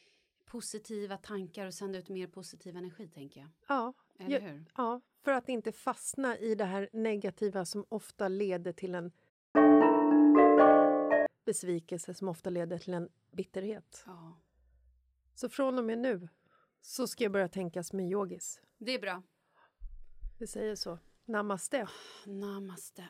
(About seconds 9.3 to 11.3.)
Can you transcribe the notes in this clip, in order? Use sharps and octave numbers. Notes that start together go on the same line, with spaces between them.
D4 A4 C#5 E5 G5 C#6
D#4 E4 A#4 B5
D4
F#4 A4 A#4 D5 F5
C5 D5 D#5 G5 C#6 D6
D5 E5 A5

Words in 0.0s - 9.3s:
positiva tankar och sända ut mer positiv energi, tänker jag. Ja, Eller hur? ja, för att inte fastna i det här negativa som ofta leder till en